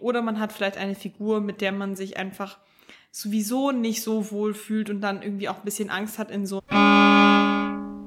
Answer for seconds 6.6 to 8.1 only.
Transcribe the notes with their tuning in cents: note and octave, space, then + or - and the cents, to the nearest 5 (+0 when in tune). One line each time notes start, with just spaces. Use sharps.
G#3 -30 C#4 +40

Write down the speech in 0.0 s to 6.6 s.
Oder man hat vielleicht eine Figur, mit der man sich einfach sowieso nicht so wohl fühlt und dann irgendwie auch ein bisschen Angst hat, in so